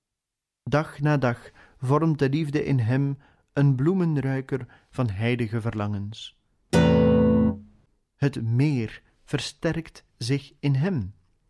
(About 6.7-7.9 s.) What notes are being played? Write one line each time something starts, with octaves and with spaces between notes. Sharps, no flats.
E2 A2 C3 A3 B4 A#5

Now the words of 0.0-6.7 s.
Dag na dag vormt de liefde in hem een bloemenruiker van heilige verlangens.